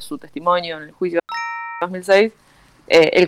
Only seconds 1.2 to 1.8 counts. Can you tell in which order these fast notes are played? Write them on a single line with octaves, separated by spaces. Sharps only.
E6 A#5 A#6 D7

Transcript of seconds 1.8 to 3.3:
2006, él